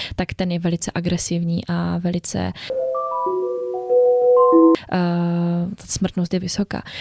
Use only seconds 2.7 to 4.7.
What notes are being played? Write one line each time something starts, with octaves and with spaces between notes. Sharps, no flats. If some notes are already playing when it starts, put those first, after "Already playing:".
Already playing: C5
E5
D6
B5
F#4
B4
F#4
F#5
B4
F#5
B4
C6
E4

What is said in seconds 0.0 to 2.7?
tak ten je velice agresivní a velice